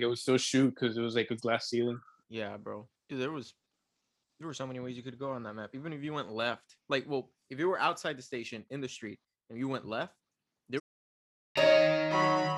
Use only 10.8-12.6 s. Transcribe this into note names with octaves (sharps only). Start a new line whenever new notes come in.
D#3 C#5 D#5 A#5
F#3 B5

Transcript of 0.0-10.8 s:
it would still shoot because it was like a glass ceiling. Yeah, bro. Dude, there was there were so many ways you could go on that map. Even if you went left, like, well, if you were outside the station in the street and you went left, there